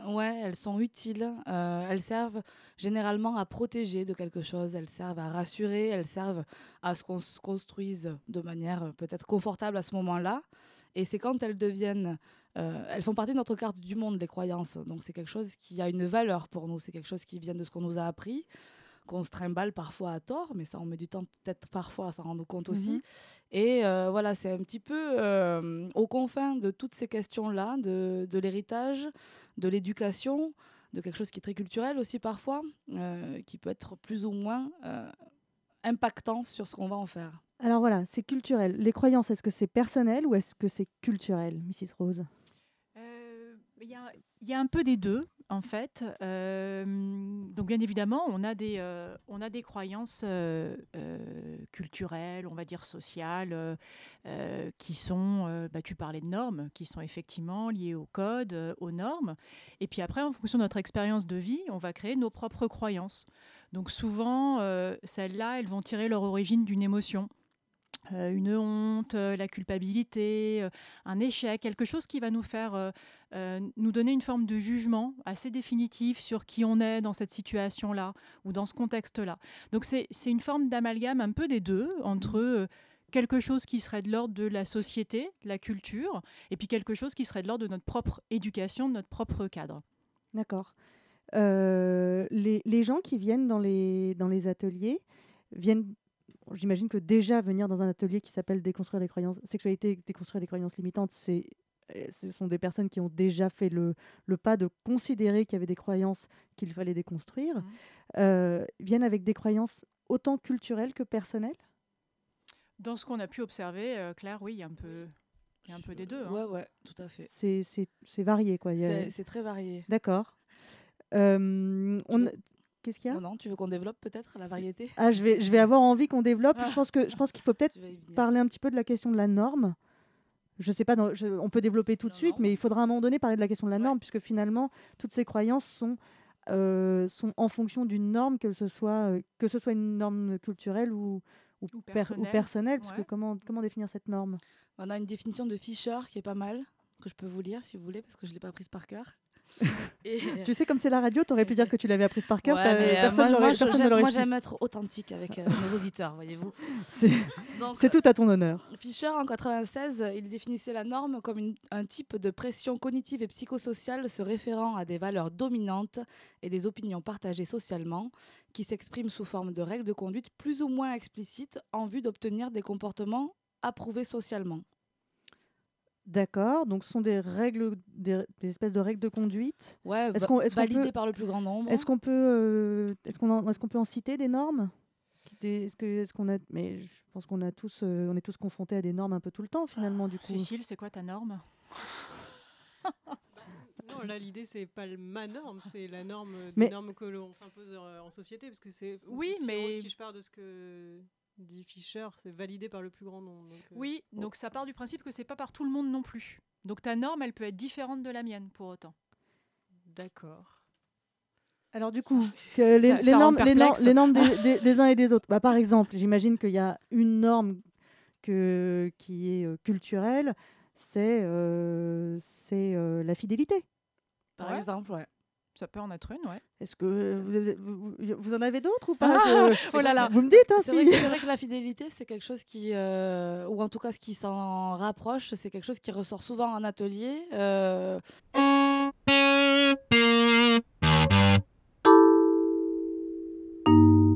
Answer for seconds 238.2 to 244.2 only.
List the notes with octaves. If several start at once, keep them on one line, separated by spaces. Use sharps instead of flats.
C#4
C#4
A#3
D#2
G2
E4 G4 A4 A5 B5 D6
G2 A#3 D#4